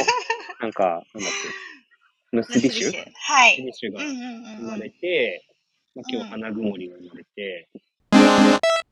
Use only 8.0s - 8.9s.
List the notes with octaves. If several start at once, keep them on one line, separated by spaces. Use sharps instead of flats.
G#3 C4 D4
E5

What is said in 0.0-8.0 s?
なんか、なんだっけ、結び種結はい。び種がうんうんうんうん生まれ。て、まあ、今うん日花曇りが生まれて、